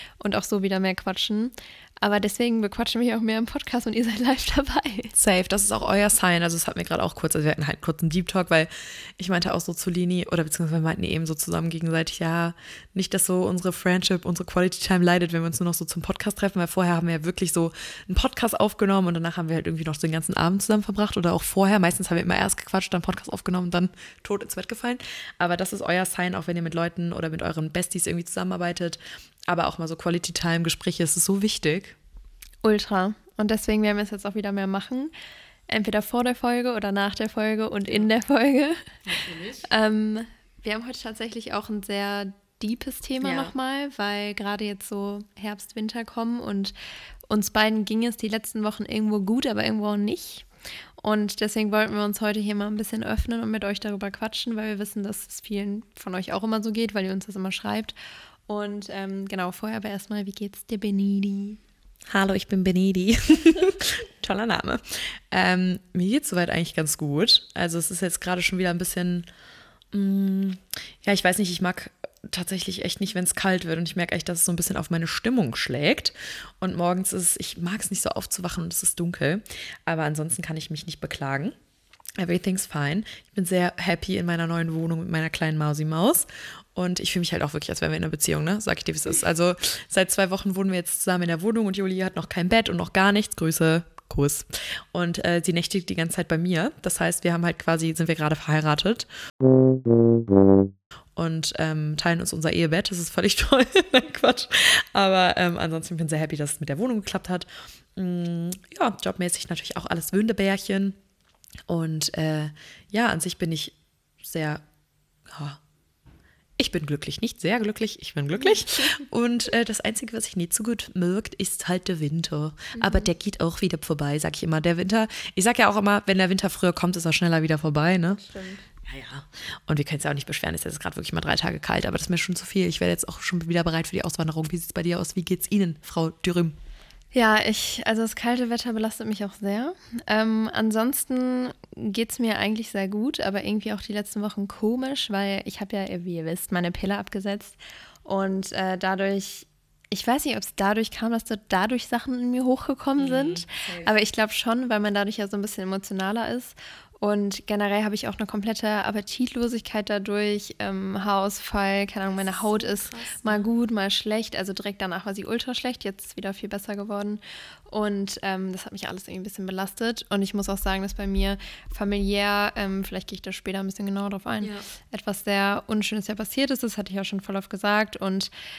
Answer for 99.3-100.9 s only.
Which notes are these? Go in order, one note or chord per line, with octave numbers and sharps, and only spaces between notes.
C3
A#2
G2